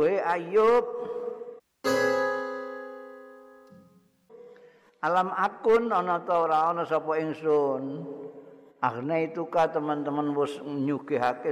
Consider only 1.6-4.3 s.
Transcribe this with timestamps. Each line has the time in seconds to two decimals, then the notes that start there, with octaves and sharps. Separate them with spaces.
1.85 C4 G#4 B4 C#5 G#5 B5